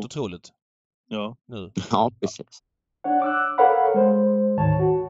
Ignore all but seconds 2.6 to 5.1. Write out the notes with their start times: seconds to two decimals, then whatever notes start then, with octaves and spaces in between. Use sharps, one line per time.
3.04 D4 C#5 F#5
3.22 D6 E6 F#6
3.58 A4 A#4 C#5 F5 F#5 B5
3.94 G#3 C5
4.58 D2 G#2 D#3 C#5 A5
4.79 F#4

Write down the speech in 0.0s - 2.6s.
otroligt Ja. nu. Ja, precis.